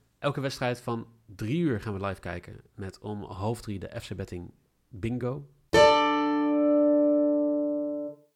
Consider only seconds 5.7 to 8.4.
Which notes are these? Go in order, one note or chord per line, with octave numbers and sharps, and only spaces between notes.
D3 A4 D5